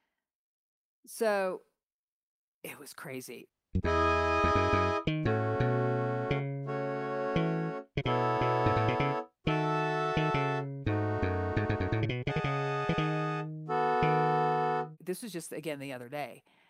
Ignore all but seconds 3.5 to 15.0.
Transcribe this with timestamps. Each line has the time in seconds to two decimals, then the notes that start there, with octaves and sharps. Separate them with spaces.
3.75 F#2
3.84 E2 E4 G#4 D#5 G#5
4.44 E2
4.55 F#2
4.73 F#2
5.07 D#3
5.25 A2 A3 C#4 F#4
5.60 B2
6.31 C#3
6.65 A3 C#4 F#4 C#5
7.36 E3
7.97 C#3
8.05 B2 B3 E4 A4 C#5
8.41 B2
8.66 G#2
8.76 A2
8.88 B2
9.00 C#3
9.46 D#3 F#4 A4 E5 A5
10.17 D#3
10.34 C#3
10.86 G#2 A3 D#4 F#4
11.22 F#2
11.57 G#2
11.69 G#2
11.80 F#2
11.92 A2
12.03 C#3
12.09 B2
12.27 C#3 G#4 D#5 F#5 A5
12.36 D#3
12.44 C#3
12.89 E3
12.98 D#3
13.68 B3 F#4 A4
14.02 D#3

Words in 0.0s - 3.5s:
So it was crazy.